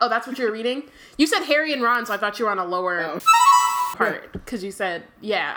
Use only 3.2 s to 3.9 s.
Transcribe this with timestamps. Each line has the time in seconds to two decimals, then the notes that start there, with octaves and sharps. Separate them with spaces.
3.27 E6
3.33 A#5
3.40 B5
3.46 C#6
3.52 B5